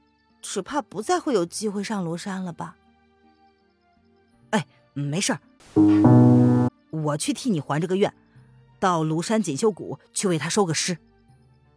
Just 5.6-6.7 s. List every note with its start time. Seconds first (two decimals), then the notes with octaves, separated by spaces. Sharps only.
5.76 G#2
6.04 B2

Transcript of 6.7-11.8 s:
我去替你还这个愿，到庐山锦绣谷去为他收个尸。